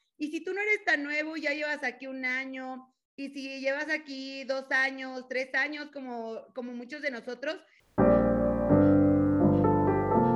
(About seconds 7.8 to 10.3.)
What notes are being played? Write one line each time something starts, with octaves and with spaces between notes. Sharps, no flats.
A#1 A#2 G3 C4 G4
G2 D3 G3 C4
G1 G2 F3
A4
G4
C3 F3 A#3 A4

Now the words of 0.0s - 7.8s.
y si tú no eres tan nuevo, ya llevas aquí un año, y si llevas aquí dos años, tres años, como, como muchos de nosotros,